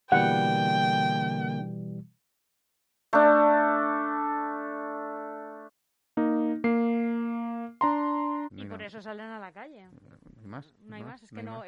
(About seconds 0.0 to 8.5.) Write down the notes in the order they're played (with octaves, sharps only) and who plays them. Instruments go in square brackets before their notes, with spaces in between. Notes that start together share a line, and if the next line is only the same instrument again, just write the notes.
[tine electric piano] B2 E3 G3 [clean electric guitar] D3 A#3 [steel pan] F#5 [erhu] G5
[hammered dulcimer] A3 D4
[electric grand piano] A#3 D#4
A#3 C7
D4 A#5 C6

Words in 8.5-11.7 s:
no Y por eso salen a la calle. no hay más. No hay más, es que no, más.